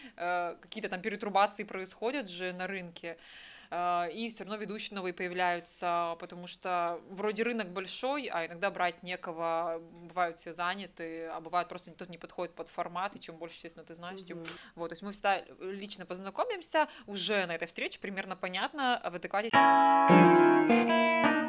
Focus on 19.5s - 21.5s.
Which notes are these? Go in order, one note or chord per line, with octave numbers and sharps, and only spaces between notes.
C#4 E4 A#4
D#3 F3 G3 D4
F4
A#3 B3 F4
E4
D4 D#4